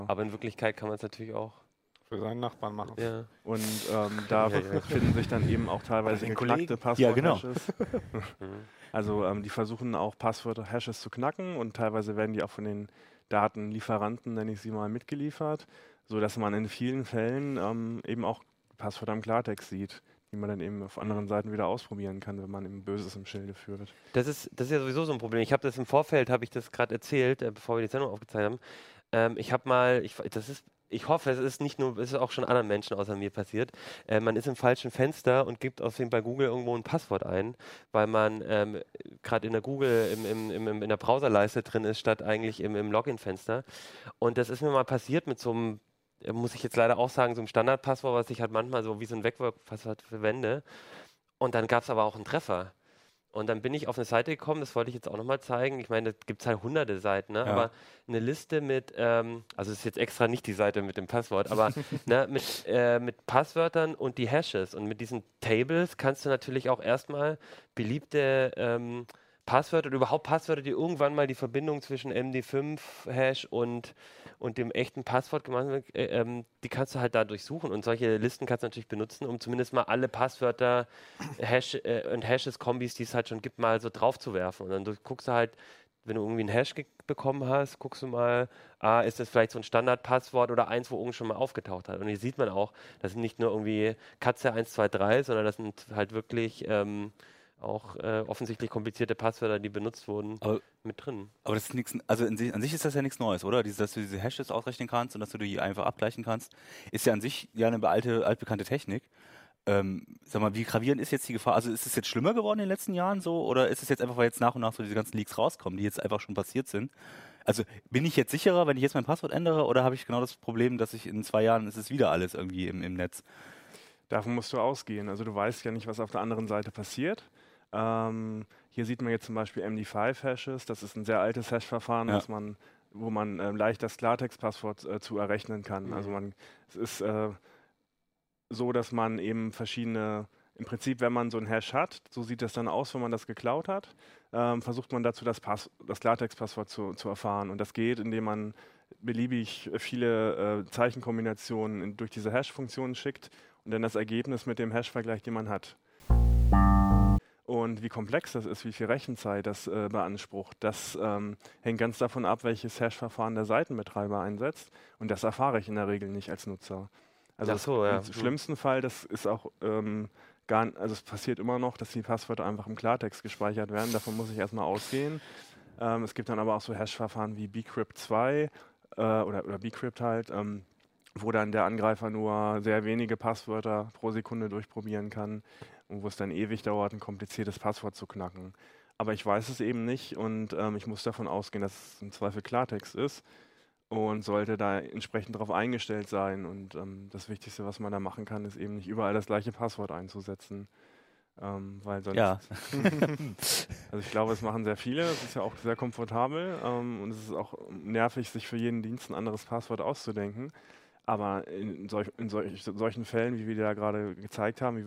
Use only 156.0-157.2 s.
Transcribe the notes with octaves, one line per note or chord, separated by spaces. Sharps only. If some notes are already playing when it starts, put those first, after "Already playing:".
A#1
G2
A1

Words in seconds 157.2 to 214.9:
Und wie komplex das ist, wie viel Rechenzeit das äh, beansprucht, das ähm, hängt ganz davon ab, welches Hash-Verfahren der Seitenbetreiber einsetzt. Und das erfahre ich in der Regel nicht als Nutzer. Also so, ja. im schlimmsten Fall, das ist auch ähm, gar, also es passiert immer noch, dass die Passwörter einfach im Klartext gespeichert werden. Davon muss ich erstmal ausgehen. Ähm, es gibt dann aber auch so Hash-Verfahren wie Bcrypt 2 äh, oder, oder Bcrypt halt, ähm, wo dann der Angreifer nur sehr wenige Passwörter pro Sekunde durchprobieren kann und wo es dann ewig dauert, ein kompliziertes Passwort zu knacken. Aber ich weiß es eben nicht und ähm, ich muss davon ausgehen, dass es im Zweifel Klartext ist und sollte da entsprechend darauf eingestellt sein. Und ähm, das Wichtigste, was man da machen kann, ist eben nicht überall das gleiche Passwort einzusetzen. Ähm, weil sonst, Ja. also ich glaube, es machen sehr viele. Es ist ja auch sehr komfortabel ähm, und es ist auch nervig, sich für jeden Dienst ein anderes Passwort auszudenken. Aber in, solch, in solch, solchen Fällen, wie wir die da gerade gezeigt haben, wie